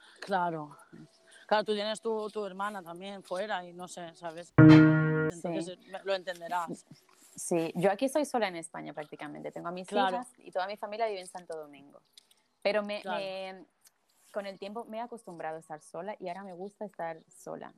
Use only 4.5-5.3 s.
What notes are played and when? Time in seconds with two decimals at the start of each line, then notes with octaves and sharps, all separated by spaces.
4.58 D#3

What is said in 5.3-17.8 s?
Entonces lo entenderás. Sí, yo aquí soy sola en España prácticamente. Tengo a mis hijas y toda mi familia vive en Santo Domingo. Pero me, con el tiempo me he acostumbrado a estar sola y ahora me gusta estar sola.